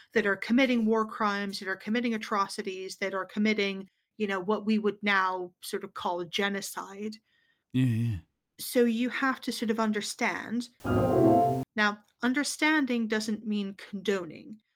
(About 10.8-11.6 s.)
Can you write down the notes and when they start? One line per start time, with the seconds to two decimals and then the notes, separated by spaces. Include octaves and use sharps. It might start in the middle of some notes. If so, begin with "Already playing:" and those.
10.84 G#1 F2 B2 D#6 F6
10.96 A4 C5 G5
11.09 A2 C3 C4 E4 F#4 G#4
11.24 B3 A4 C5 F5
11.41 C3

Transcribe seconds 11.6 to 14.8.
Now, understanding doesn't mean condoning,